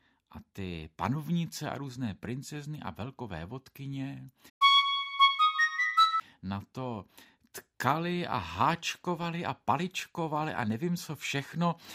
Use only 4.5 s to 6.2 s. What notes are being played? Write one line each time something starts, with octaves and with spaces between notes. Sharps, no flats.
C#6
C#6
D#6
A#6
B6
E6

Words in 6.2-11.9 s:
na to tkali a háčkovali a paličkovali a nevím co všechno,